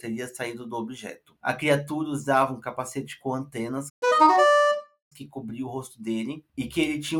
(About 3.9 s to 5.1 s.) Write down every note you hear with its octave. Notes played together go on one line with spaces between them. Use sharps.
B4
D#5
D#4
F#4
D5